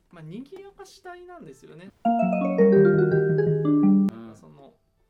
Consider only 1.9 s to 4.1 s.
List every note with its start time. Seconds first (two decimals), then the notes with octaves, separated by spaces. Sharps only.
2.05 A#3 F5
2.19 E5
2.22 F#3
2.32 D#5
2.41 C#4 C#5
2.58 G3 A#4
2.72 G4
2.76 D#3
2.85 F4
2.94 D#3 F#4
3.11 D#3 G4
3.29 D#3
3.38 G#4
3.47 D#3
3.65 D4
3.83 G3